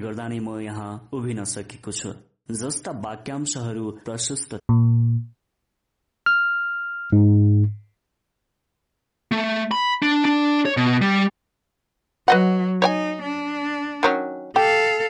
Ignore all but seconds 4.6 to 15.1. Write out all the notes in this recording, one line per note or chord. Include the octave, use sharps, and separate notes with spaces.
A#2
F6
G#2
A3
B5
D4
D4
C#5
B2
G3
F#3 B4 D#5 F#5
D#4 C#5 D5 G#5
D4
D#3 F#3 C#4
G4 A4 F5